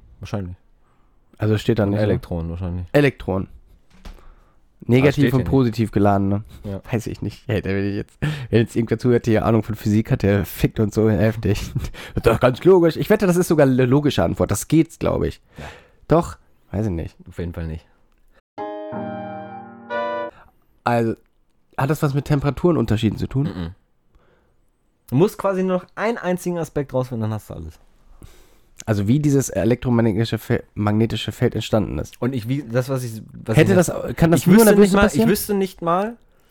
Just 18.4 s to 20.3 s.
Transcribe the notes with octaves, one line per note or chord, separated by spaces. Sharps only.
D#4 G#4 C6
G2 A#2 G5
F#2 E3 A#3 B4 D5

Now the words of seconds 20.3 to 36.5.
Also, hat das was mit Temperaturenunterschieden zu tun? Mhm. Du musst quasi nur noch einen einzigen Aspekt rausfinden, dann hast du alles. Also, wie dieses elektromagnetische Fel magnetische Feld entstanden ist. Und ich, wie, das, was ich. Was Hätte ich das, kann das ich nur wüsste nicht mal, ich wüsste nicht mal,